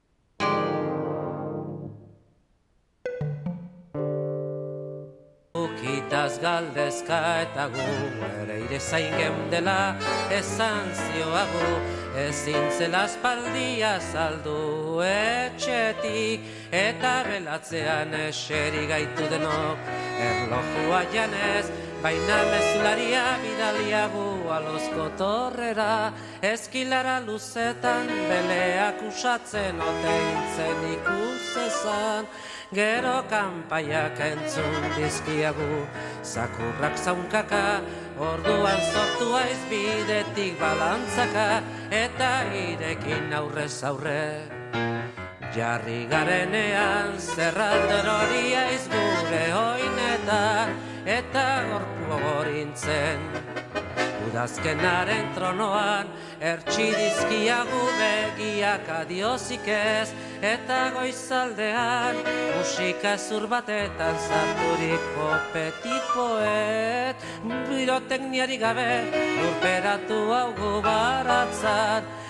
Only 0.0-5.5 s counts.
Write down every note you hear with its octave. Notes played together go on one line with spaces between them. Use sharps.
F2 G#2 D3 D#3 F3 G#3 G4 D5
B4
D3
F3
D3 G4 C5 D5